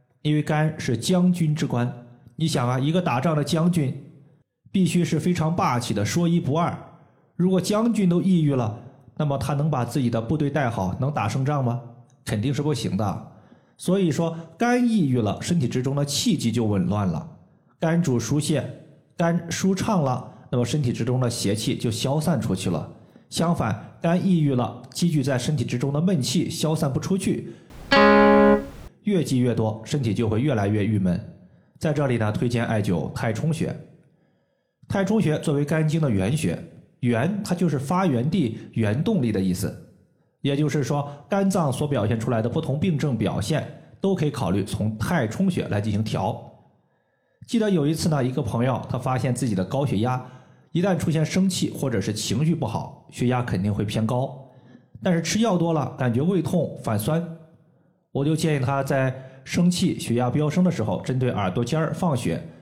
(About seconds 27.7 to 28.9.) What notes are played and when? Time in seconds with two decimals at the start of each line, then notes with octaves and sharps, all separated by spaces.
27.92 G#3 C#4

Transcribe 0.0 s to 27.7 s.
因为肝是将军之官。你想啊，一个打仗的将军必须是非常霸气的，说一不二。如果将军都抑郁了，那么他能把自己的部队带好，能打胜仗吗？肯定是不行的。所以说，肝抑郁了，身体之中的气机就紊乱了。肝主疏泄，肝舒畅了，那么身体之中的邪气就消散出去了。相反，肝抑郁了，积聚在身体之中的闷气消散不出去。